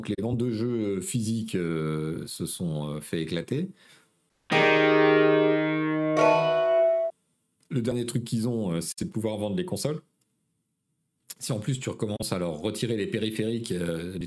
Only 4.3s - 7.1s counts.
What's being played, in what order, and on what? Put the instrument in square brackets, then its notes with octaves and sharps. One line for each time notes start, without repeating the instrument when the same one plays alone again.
[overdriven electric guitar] D#3 [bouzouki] D#4 G4 G#4
[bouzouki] F#4 A#4 B4 [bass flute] E5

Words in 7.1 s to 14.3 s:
Le dernier truc qu'ils ont, c'est de pouvoir vendre les consoles. Si en plus tu recommences à leur retirer les périphériques, des